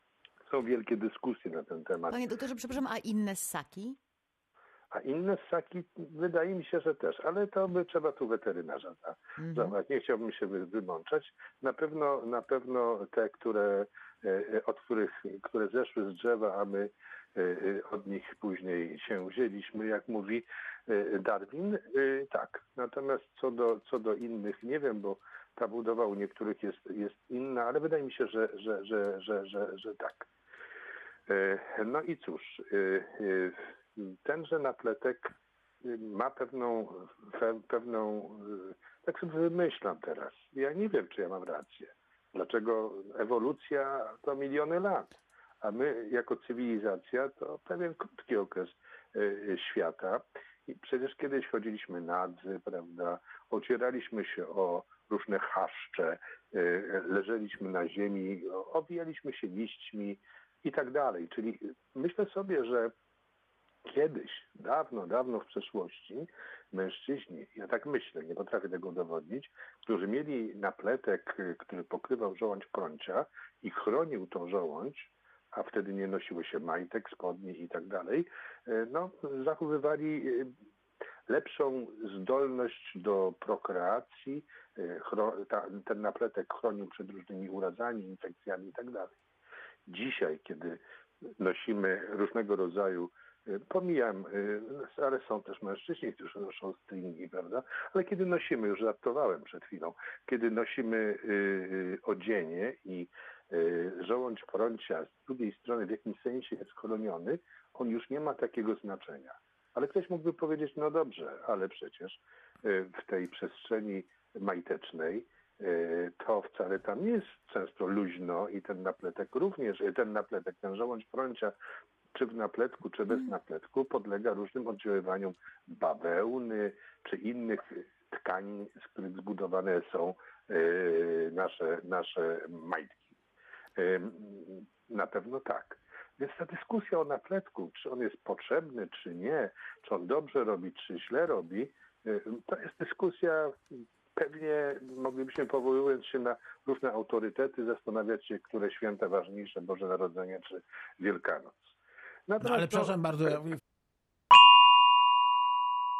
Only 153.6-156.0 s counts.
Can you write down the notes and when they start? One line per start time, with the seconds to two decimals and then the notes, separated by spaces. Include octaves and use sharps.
154.31 B5 C#6 D#7 F7